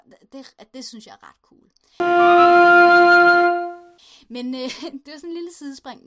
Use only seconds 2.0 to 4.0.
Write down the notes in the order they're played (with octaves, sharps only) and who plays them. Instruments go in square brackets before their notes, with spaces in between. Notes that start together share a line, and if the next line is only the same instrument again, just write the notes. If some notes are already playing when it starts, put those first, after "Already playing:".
Already playing: [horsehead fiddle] F4
[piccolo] D6
D#6
E6
F6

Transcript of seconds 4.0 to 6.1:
Men øh, det er sådan en lille sidespring.